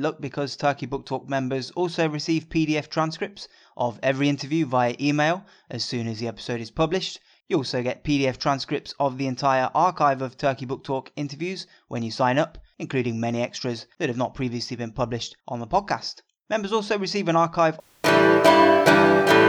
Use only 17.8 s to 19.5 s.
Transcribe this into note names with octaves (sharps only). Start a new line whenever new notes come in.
A2 E3 G3
G2 G3 E4
G2 E3 G3
A2 E3 G3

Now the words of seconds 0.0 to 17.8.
luck because Turkey Book Talk members also receive PDF transcripts of every interview via email as soon as the episode is published. You also get PDF transcripts of the entire archive of Turkey Book Talk interviews when you sign up, including many extras that have not previously been published on the podcast. Members also receive an archive